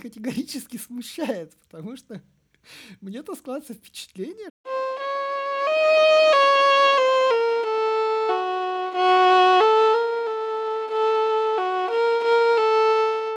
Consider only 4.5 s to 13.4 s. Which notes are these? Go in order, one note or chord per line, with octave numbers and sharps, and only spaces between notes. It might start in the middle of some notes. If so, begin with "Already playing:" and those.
C5
C#5
D#5
C#5
C5
A#4
A4
F#4
F#4
A4
A#4
A4
A4
F#4
A#4
A#4
A4